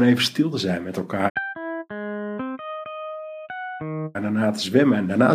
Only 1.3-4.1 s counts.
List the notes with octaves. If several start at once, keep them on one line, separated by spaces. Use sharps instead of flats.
G5
E4
G#3
C4
D#5
D#5
F#5
D#3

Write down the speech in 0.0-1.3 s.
even stil te zijn met elkaar